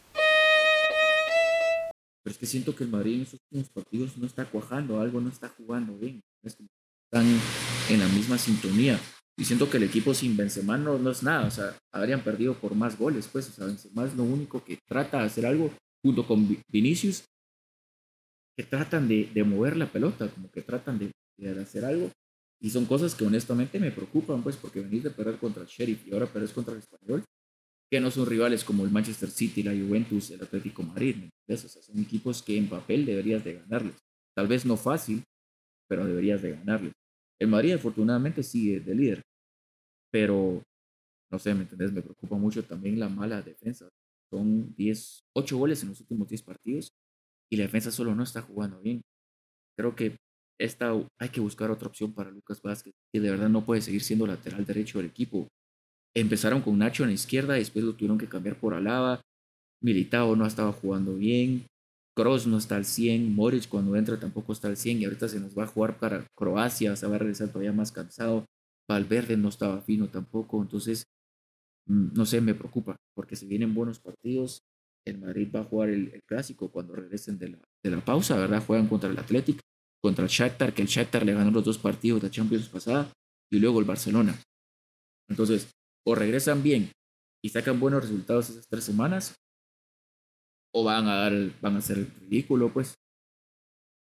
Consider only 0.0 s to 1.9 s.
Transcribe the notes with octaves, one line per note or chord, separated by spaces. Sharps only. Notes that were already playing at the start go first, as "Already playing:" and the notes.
D#5
D#5
E5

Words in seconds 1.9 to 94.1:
Pero es que siento que el Madrid en esos últimos partidos no está cuajando, algo no está jugando bien. Están en la misma sintonía. Y siento que el equipo sin Benzema no, no es nada. O sea, habrían perdido por más goles, pues. O sea, Benzema es lo único que trata de hacer algo junto con Vinicius, que tratan de, de mover la pelota, como que tratan de, de, hacer algo. Y son cosas que honestamente me preocupan, pues, porque venís de perder contra el Sheriff y ahora perdés contra el Español, que no son rivales como el Manchester City, la Juventus, el Atlético Madrid, ¿me O sea, son equipos que en papel deberías de ganarles. Tal vez no fácil, pero deberías de ganarles. El Madrid afortunadamente sigue de líder, pero no sé, ¿me entendés? Me preocupa mucho también la mala defensa. Son 10, 8 goles en los últimos 10 partidos y la defensa solo no está jugando bien. Creo que esta, hay que buscar otra opción para Lucas Vázquez, que de verdad no puede seguir siendo lateral derecho del equipo. Empezaron con Nacho en la izquierda, y después lo tuvieron que cambiar por Alaba. Militao no estaba jugando bien. Cross no está al 100. Moritz cuando entra tampoco está al 100 y ahorita se nos va a jugar para Croacia, se va a regresar todavía más cansado. Valverde no estaba fino tampoco. Entonces, Mm, no sé, me preocupa, porque si vienen buenos partidos, el Madrid va a jugar el, clásico cuando regresen de la, de la, pausa, ¿verdad? Juegan contra el Athletic, contra el Shakhtar, que el Shakhtar le ganó los dos partidos de Champions pasada, y luego el Barcelona. Entonces, o regresan bien y sacan buenos resultados esas tres semanas, o van a dar, van a el ridículo, pues.